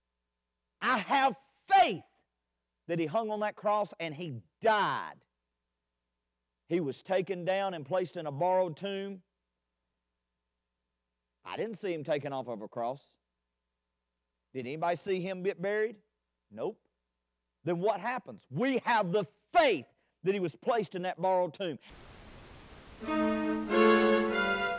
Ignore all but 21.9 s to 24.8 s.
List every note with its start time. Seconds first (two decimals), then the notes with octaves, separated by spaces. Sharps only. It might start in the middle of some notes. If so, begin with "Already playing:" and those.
23.01 A3 D#4
23.67 G#3 A3 F4 A4 C#5 F#5
24.28 G3 B4 F5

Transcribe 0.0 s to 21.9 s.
I have faith that he hung on that cross and he died. He was taken down and placed in a borrowed tomb. I didn't see him taken off of a cross. Did anybody see him get buried? Nope. Then what happens? We have the faith that he was placed in that borrowed tomb.